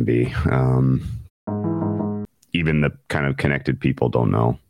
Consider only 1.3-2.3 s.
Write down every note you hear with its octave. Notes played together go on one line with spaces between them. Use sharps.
G#2
E3
G#2
G#2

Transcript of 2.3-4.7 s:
even the kind of connected people don't know.